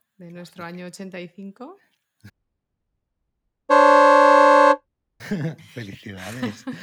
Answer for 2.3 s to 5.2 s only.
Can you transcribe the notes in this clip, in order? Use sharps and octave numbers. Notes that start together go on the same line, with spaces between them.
D4 C5 C#5